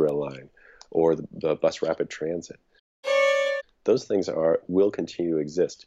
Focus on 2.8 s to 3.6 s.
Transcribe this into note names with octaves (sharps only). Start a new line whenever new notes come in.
C#5 D5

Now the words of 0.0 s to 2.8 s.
rail line or the, the, bus rapid transit.